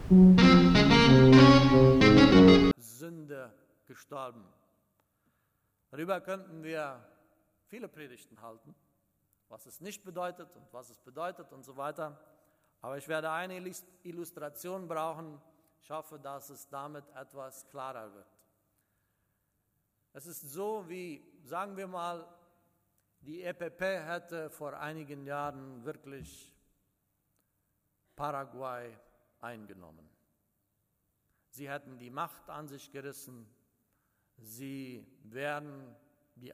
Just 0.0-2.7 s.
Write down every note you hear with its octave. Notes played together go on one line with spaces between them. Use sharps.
F#3
A#3
F3 C4
C#3 G#3
A#3
C3
C4
C#4
C3
G#2 C4
C#4
F#2 F#4
G#4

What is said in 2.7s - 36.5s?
Sünde gestorben. Darüber könnten wir viele Predigten halten, was es nicht bedeutet und was es bedeutet und so weiter. Aber ich werde eine Illustration brauchen. Ich hoffe, dass es damit etwas klarer wird. Es ist so, wie, sagen wir mal, die EPP hätte vor einigen Jahren wirklich Paraguay eingenommen. Sie hätten die Macht an sich gerissen. Sie wären die